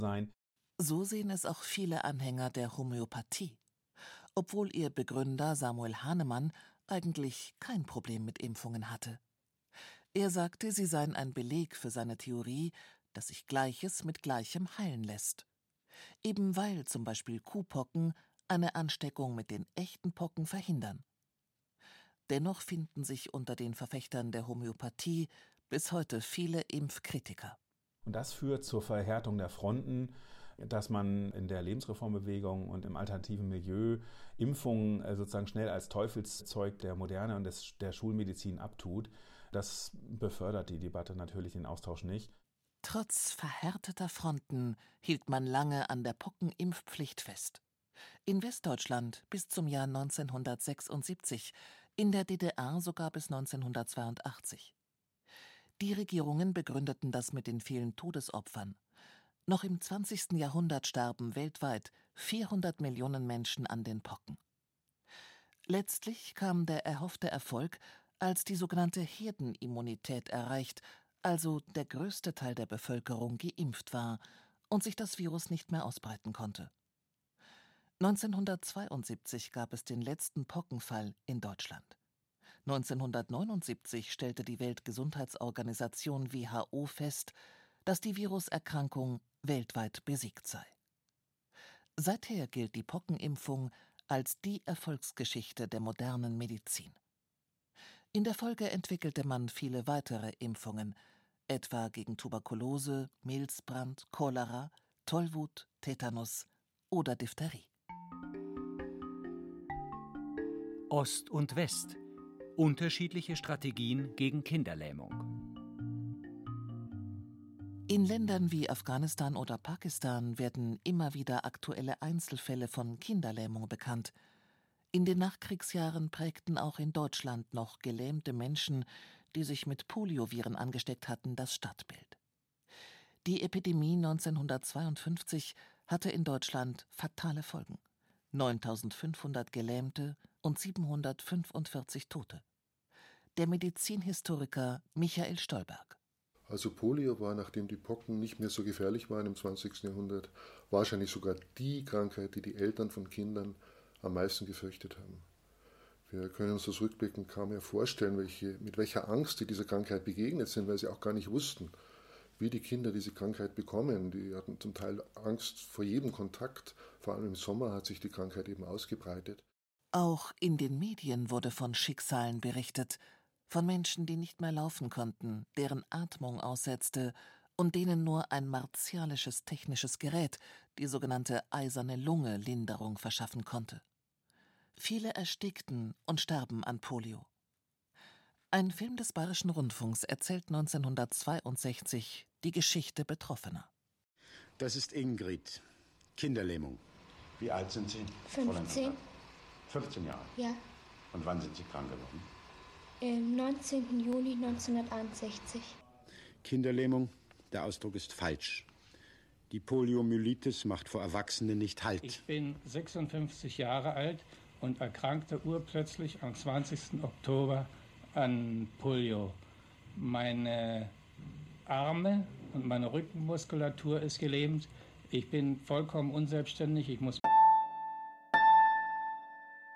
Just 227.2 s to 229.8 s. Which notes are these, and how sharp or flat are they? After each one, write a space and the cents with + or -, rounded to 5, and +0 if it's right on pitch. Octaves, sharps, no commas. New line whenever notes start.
A5 +5
A5 +5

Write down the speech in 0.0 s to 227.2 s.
sein. So sehen es auch viele Anhänger der Homöopathie. Obwohl ihr Begründer Samuel Hahnemann eigentlich kein Problem mit Impfungen hatte. Er sagte, sie seien ein Beleg für seine Theorie, dass sich Gleiches mit Gleichem heilen lässt. Eben weil zum Beispiel Kuhpocken eine Ansteckung mit den echten Pocken verhindern. Dennoch finden sich unter den Verfechtern der Homöopathie bis heute viele Impfkritiker. Und das führt zur Verhärtung der Fronten, dass man in der Lebensreformbewegung und im alternativen Milieu Impfungen äh, sozusagen schnell als Teufelszeug der Moderne und des, der Schulmedizin abtut. Das befördert die Debatte natürlich den Austausch nicht. Trotz verhärteter Fronten hielt man lange an der Pockenimpfpflicht fest. In Westdeutschland bis zum Jahr 1976, in der DDR sogar bis 1982. Die Regierungen begründeten das mit den vielen Todesopfern. Noch im 20. Jahrhundert starben weltweit 400 Millionen Menschen an den Pocken. Letztlich kam der erhoffte Erfolg, als die sogenannte Herdenimmunität erreicht also der größte Teil der Bevölkerung geimpft war und sich das Virus nicht mehr ausbreiten konnte. 1972 gab es den letzten Pockenfall in Deutschland. 1979 stellte die Weltgesundheitsorganisation WHO fest, dass die Viruserkrankung weltweit besiegt sei. Seither gilt die Pockenimpfung als die Erfolgsgeschichte der modernen Medizin. In der Folge entwickelte man viele weitere Impfungen, etwa gegen Tuberkulose, Milzbrand, Cholera, Tollwut, Tetanus oder Diphtherie. Ost und West. Unterschiedliche Strategien gegen Kinderlähmung. In Ländern wie Afghanistan oder Pakistan werden immer wieder aktuelle Einzelfälle von Kinderlähmung bekannt. In den Nachkriegsjahren prägten auch in Deutschland noch gelähmte Menschen, die sich mit Polioviren angesteckt hatten, das Stadtbild. Die Epidemie 1952 hatte in Deutschland fatale Folgen. 9500 Gelähmte und 745 Tote. Der Medizinhistoriker Michael Stolberg. Also Polio war, nachdem die Pocken nicht mehr so gefährlich waren im 20. Jahrhundert, wahrscheinlich sogar die Krankheit, die die Eltern von Kindern am meisten gefürchtet haben. Wir können uns das rückblickend kaum mehr vorstellen, welche, mit welcher Angst die dieser Krankheit begegnet sind, weil sie auch gar nicht wussten, wie die Kinder diese Krankheit bekommen. Die hatten zum Teil Angst vor jedem Kontakt. Vor allem im Sommer hat sich die Krankheit eben ausgebreitet. Auch in den Medien wurde von Schicksalen berichtet, von Menschen, die nicht mehr laufen konnten, deren Atmung aussetzte und denen nur ein martialisches technisches Gerät, die sogenannte eiserne Lunge, Linderung verschaffen konnte. Viele erstickten und starben an Polio. Ein Film des Bayerischen Rundfunks erzählt 1962 die Geschichte Betroffener. Das ist Ingrid, Kinderlähmung. Wie alt sind Sie? 15. 15 Jahre? Ja. Und wann sind Sie krank geworden? Am 19. Juli 1961. Kinderlähmung, der Ausdruck ist falsch. Die Poliomyelitis macht vor Erwachsenen nicht Halt. Ich bin 56 Jahre alt und erkrankte urplötzlich am 20. Oktober an Polio. Meine Arme und meine Rückenmuskulatur ist gelähmt. Ich bin vollkommen unselbstständig. Ich muss